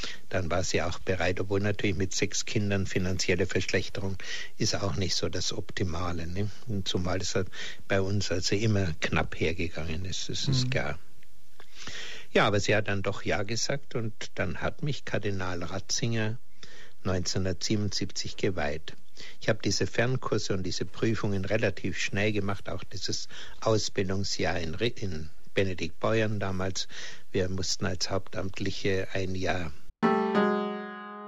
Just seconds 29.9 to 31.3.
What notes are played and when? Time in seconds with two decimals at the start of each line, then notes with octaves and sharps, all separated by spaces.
30.03 G3 A3
30.35 F#3 G#3